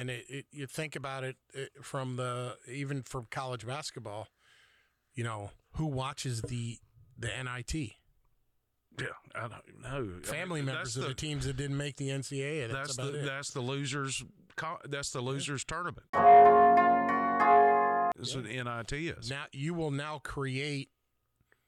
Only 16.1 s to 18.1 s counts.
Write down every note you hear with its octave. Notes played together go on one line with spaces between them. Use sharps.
F#2 C#3 F3 A#3 F#4
F4
F4
F#4
F4 G#4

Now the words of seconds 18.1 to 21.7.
That's what NIT is. now you will now create